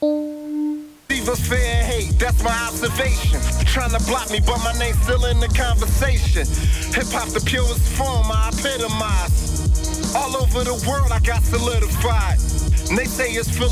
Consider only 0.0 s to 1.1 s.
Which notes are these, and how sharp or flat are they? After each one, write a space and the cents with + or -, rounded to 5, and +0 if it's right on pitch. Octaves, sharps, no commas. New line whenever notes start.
D4 +35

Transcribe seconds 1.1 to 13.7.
either fair and hate, that's my observation. Trying to block me, but my name's still in the conversation. Hip hop, the purest form, I epitomize. All over the world, I got solidified. And they say it's full